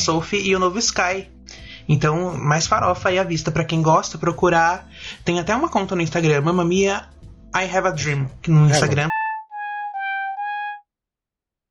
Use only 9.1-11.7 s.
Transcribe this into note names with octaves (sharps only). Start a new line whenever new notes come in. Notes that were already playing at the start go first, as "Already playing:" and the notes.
Already playing: A5
G#5
G5
G#5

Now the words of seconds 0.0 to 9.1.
Sophie e o novo Sky. Então, mais farofa aí à vista pra quem gosta procurar. Tem até uma conta no Instagram, Mamma Mia I Have a Dream, que no Instagram.